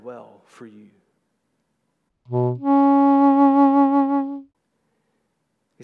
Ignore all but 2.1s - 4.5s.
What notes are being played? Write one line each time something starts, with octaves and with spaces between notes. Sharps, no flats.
B2
C#4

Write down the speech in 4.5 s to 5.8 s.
He